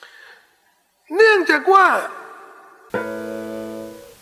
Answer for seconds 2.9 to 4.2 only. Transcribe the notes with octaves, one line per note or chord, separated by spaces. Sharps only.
A2 A#4 B4 C#5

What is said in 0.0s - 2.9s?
เนื่องจากว่า